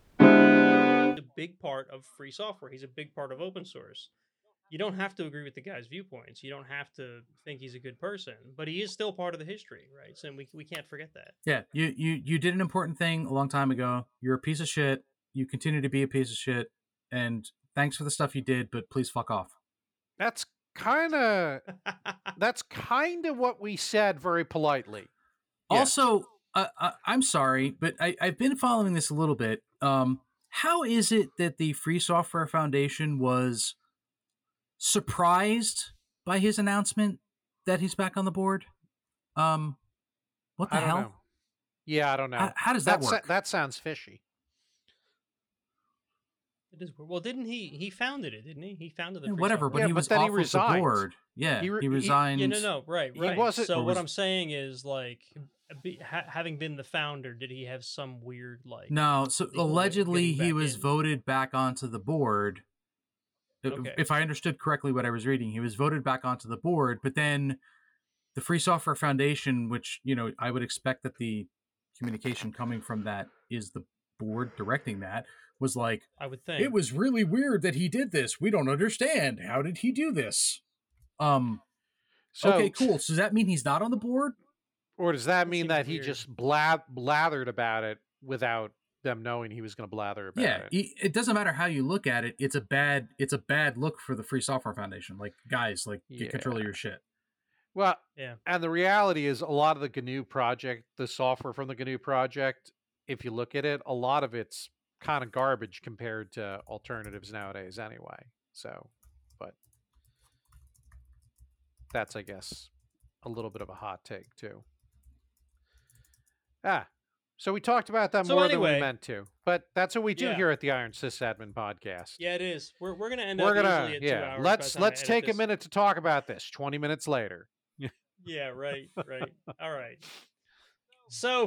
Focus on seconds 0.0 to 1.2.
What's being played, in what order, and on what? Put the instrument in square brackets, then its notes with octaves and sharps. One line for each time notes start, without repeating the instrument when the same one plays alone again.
[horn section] D3 B3 [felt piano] G#3 E4 [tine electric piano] D4 G4 C5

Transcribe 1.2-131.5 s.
a big part of free software. He's a big part of open source. You don't have to agree with the guy's viewpoints. You don't have to think he's a good person, but he is still part of the history, right? So we we can't forget that. Yeah, you, you you did an important thing a long time ago. You're a piece of shit. You continue to be a piece of shit. And thanks for the stuff you did, but please fuck off. that's kind of that's kind of what we said very politely. Yeah. Also, uh, uh, I'm sorry, but I, I've been following this a little bit. Um, how is it that the Free Software Foundation was surprised by his announcement that he's back on the board? Um, what the I don't hell? know. Yeah, I don't know. How, how does that That sa- work? that sounds fishy. It is well, didn't he? He founded it, didn't he? He founded the Yeah, whatever, but Yeah, he but was then he off of resigned. the board. Yeah, He he, re- he- resigned. Yeah, no, no, right, He right. wasn't- so Or what was- I'm saying is, like, be, ha- having been the founder, did he have some weird, like, No, so legal way of allegedly he was in? voted back onto the board. Okay. If I understood correctly what I was reading, he was voted back onto the board, but then the Free Software Foundation, which, you know, I would expect that the communication coming from that is the board directing that, was like, I would think it was really weird that he did this. We don't understand. How did he do this? Um, So, okay, cool. So does that mean he's not on the board? Or does that That mean seems that he weird. just blab- blathered about it without them knowing he was going to blather about yeah, it? it. it doesn't matter how you look at it. It's a bad. It's a bad look for the Free Software Foundation. Like guys, like get Yeah. control of your shit. Well, Yeah. and the reality is a lot of the GNU project, the software from the GNU project, if you look at it, a lot of it's kind of garbage compared to alternatives nowadays anyway. So, but that's, I guess, a little bit of a hot take too. Ah, so we talked about that So more than we meant to, but that's what we do Yeah. here at the Iron Sysadmin podcast. Yeah, it is. We're, we're gonna end We're up gonna, easily at two yeah. hours. let's the time I let's take a minute to talk about this. Twenty minutes later. Yeah, right, right. All right. So,